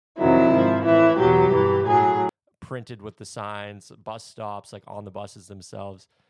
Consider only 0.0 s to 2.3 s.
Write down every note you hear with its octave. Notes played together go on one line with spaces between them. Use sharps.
F2 C3 D#3 F#3 E4
G#2 F3
A2 E3 E4
E2 B2 F#3 G4
G2 E3
A2 F#3 G#4